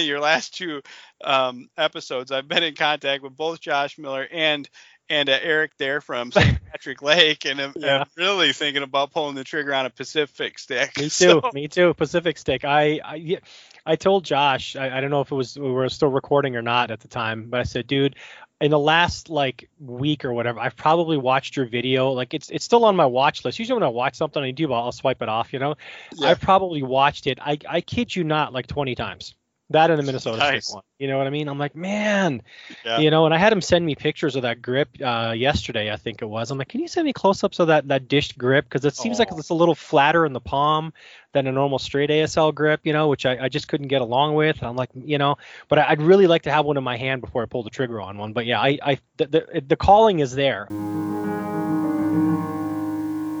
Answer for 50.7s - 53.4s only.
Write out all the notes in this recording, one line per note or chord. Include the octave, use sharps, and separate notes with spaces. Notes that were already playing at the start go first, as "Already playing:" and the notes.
Already playing: G#2
G#3
D#3
G#3
G#3
G#3
D#3
D#3
D4
G#2
D#3
D#3